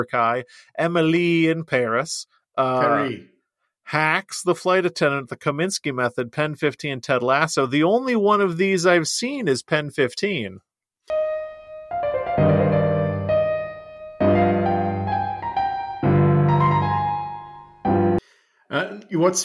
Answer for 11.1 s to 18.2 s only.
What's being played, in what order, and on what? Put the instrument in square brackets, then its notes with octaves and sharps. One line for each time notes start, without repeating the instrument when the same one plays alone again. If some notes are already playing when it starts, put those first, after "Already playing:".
Already playing: [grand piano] D#5
F5
D5
C5
F5
G2 D#3 D#5
D5
C5
D5
D#5
G2 F3 D#5
F5
G5
G#5
G5
A#5
G5
G2 D3 F3
A#5
C6
A#5
G#5
G2 F3 G5